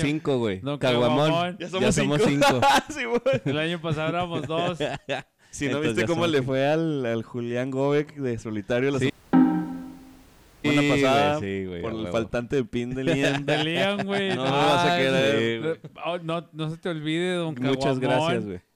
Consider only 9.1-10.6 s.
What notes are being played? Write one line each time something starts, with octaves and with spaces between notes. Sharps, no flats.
F3 C4 D#4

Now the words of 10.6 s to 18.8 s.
semana pasada güey, sí, güey, por el huevo. faltante de pin de Lian. De Lian, güey. No me vas a güey. Oh, no, no se te olvide, Don Caguamón. Muchas gracias, güey.